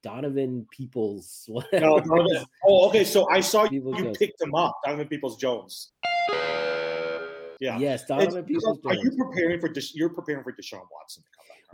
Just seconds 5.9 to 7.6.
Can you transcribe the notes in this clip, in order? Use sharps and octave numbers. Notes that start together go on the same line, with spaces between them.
F5
G#4 B4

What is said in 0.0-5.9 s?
Donovan peoples. No, oh okay so i saw you, you picked him up donovan peoples jones.